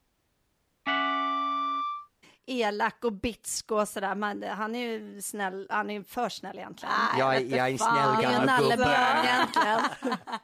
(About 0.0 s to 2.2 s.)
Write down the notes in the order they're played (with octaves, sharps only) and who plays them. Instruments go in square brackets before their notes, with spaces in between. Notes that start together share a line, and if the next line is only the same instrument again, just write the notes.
[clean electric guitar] C#4 E5 F#5 [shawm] D6